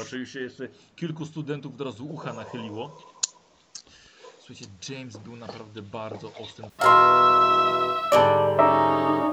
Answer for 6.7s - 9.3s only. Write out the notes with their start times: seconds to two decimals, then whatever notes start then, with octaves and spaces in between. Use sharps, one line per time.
6.81 E2 B2 A#4 E5 F5 C6
8.12 G#2 D3 G3 D5 A5
8.59 C#4 D#4 D5 E5 A#5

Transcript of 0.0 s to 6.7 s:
Oczywiście jeszcze kilku studentów od razu ucha nachyliło. Słuchajcie, James był naprawdę bardzo ostrym